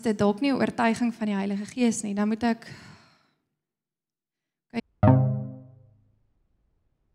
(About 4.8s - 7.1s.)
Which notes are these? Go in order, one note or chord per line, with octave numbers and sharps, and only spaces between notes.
G#2 C3